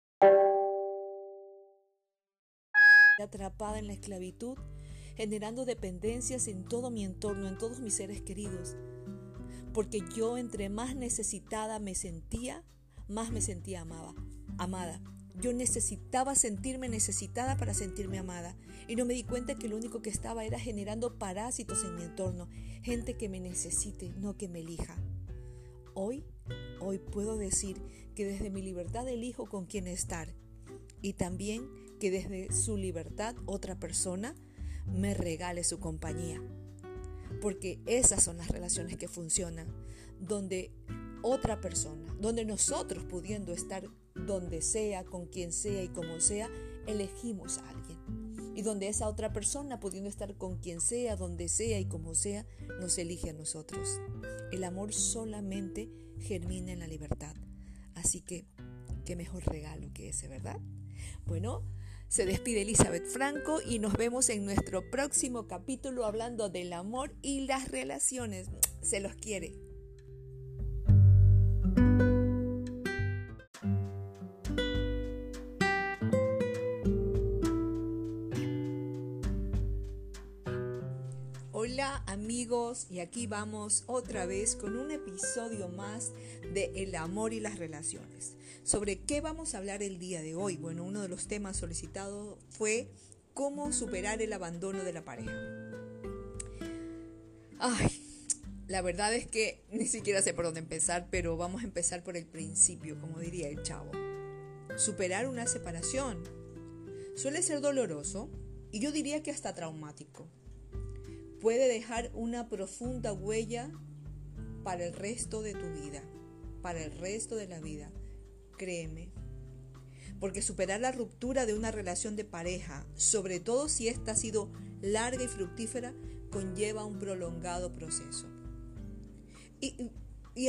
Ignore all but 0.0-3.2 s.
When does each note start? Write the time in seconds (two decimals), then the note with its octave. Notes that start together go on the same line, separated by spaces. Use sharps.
0.22 G4 D5 G5
2.75 G#5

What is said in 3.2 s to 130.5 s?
atrapada en la esclavitud generando dependencias en todo mi entorno, en todos mis seres queridos. Porque yo entre más necesitada me sentía, más me sentía amada. amada. Yo necesitaba sentirme necesitada para sentirme amada. Y no me di cuenta que lo único que estaba era generando parásitos en mi entorno. Gente que me necesite, no que me elija. Hoy, hoy puedo decir que desde mi libertad elijo con quién estar. Y también que desde su libertad otra persona me regale su compañía. Porque esas son las relaciones que funcionan. Donde otra persona, donde nosotros pudiendo estar donde sea, con quien sea y como sea, elegimos a alguien. Y donde esa otra persona, pudiendo estar con quien sea, donde sea y como sea, nos elige a nosotros. El amor solamente germina en la libertad. Así que, qué mejor regalo que ese, ¿verdad? Bueno, se despide Elizabeth Franco y nos vemos en nuestro próximo capítulo hablando del amor y las relaciones. Se los quiere. Hola amigos y aquí vamos otra vez con un episodio más de El amor y las relaciones. ¿Sobre qué vamos a hablar el día de hoy? Bueno, uno de los temas solicitados fue cómo superar el abandono de la pareja. Ay, la verdad es que ni siquiera sé por dónde empezar, pero vamos a empezar por el principio, como diría el chavo. Superar una separación suele ser doloroso y yo diría que hasta traumático puede dejar una profunda huella para el resto de tu vida, para el resto de la vida. Créeme. Porque superar la ruptura de una relación de pareja, sobre todo si esta ha sido larga y fructífera, conlleva un prolongado proceso. Y,